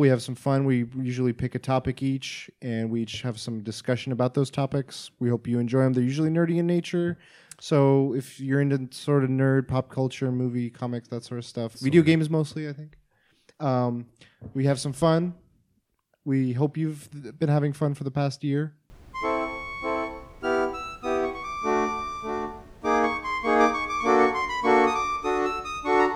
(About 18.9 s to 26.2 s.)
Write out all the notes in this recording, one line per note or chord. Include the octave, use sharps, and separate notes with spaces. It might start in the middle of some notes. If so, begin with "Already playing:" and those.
C6
C4 E4 A4 C#6
C4 E4 A4
B3 E4 G4 F6
E6
B3 E4 G4 D#6
C#6
C#6
D6
A3 D4 F#4
A3 D4 F#4
A#3 D#4 G#4 D6
C#6
C6
A#3 D#4 G#4 C#6
D6
C#6
D6
C#6
A#3 D4 F#4 A4 D6
C#6
C6
B5
A#3 D4 F#4 A4 C#6
D#6
D6
D4 F#4 A4 D#6
E6
D#6
D4 F#4 A4 C#6
A#5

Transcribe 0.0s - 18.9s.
We have some fun. We usually pick a topic each, and we each have some discussion about those topics. We hope you enjoy them. They're usually nerdy in nature. So if you're into sort of nerd, pop culture, movie, comics, that sort of stuff, video games mostly, I think. Um, we have some fun. We hope you've been having fun for the past year.